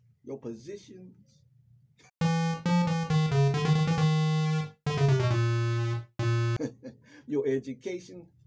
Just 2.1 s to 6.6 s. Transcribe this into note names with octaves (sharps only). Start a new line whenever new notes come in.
E3
F3
E3
D#3
C#3
D3
D#3
D#3
E3
D#3
D3
C#3
C3
B2
A#2
A#2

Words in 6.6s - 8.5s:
your education